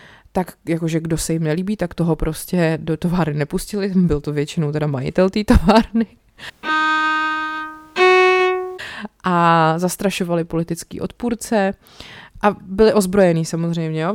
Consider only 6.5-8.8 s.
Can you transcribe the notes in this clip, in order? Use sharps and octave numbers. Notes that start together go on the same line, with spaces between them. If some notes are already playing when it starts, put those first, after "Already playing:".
D#4
F#4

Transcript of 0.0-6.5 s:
tak jakože kdo se jim nelíbí, tak toho prostě do továrny nepustili, byl to většinou teda majitel té továrny